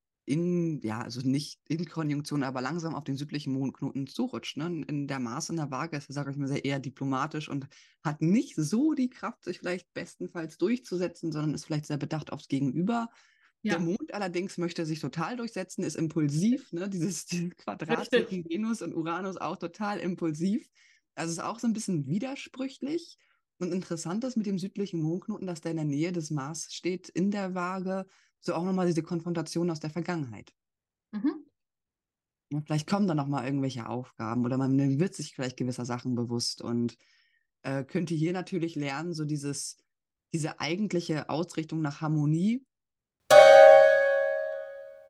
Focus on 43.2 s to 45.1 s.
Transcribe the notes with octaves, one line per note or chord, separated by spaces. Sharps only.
C#5 D#5 F#5 G5